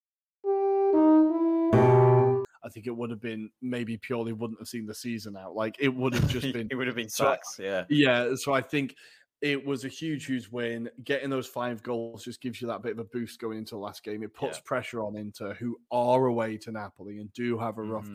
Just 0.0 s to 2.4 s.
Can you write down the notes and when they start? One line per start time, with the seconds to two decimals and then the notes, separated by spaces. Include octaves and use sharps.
0.45 G4
0.93 D#4
1.31 E4
1.73 B2 G4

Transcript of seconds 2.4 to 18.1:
I think it would have been maybe purely wouldn't have seen the season out. Like it would have just been it would have been So- Yeah. yeah, so I think it was a huge, huge win. Getting those five goals just gives you that bit of a boost going into the last game. It puts Yeah. pressure on Inter, who are away to Napoli and do have a rough Mhm.